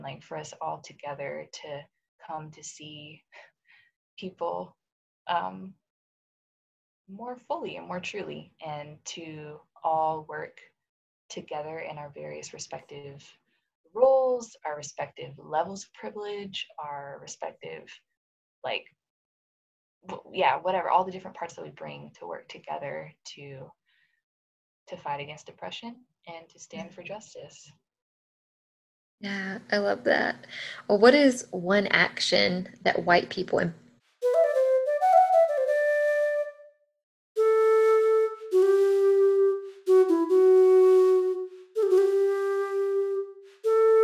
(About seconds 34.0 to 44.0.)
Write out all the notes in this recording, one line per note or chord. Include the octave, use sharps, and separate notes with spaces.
B4
E5
D5
C5
D5
F#5
E5
F#5
E5
D5
C5
D5
A4
F#4
G4
F#4
E4
F#4
A4
G4
F#4
G4
A4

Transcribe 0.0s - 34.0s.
like for us all together to come to see people um, more fully and more truly and to all work together in our various respective roles, our respective levels of privilege, our respective, like, yeah, whatever, all the different parts that we bring to work together to to fight against oppression and to stand for justice. Yeah, I love that. Well, what is one action that white people